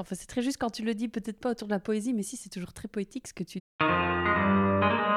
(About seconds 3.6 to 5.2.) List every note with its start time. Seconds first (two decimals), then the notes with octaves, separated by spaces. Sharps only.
3.81 D#3
3.88 F2 F3
4.26 G#3
4.36 G2 G3
4.82 G#3
4.90 A#3
4.98 G#3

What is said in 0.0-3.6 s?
Enfin, c'est très juste quand tu le dis. Peut-être pas autour de la poésie, mais si, c'est toujours très poétique ce que tu